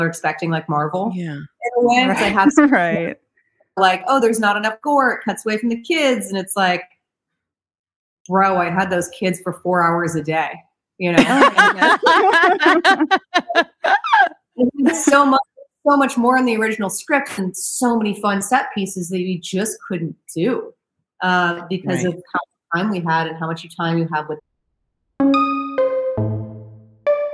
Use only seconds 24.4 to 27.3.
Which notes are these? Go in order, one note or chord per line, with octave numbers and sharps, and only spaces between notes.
C#4
D#6
C5
A2
D5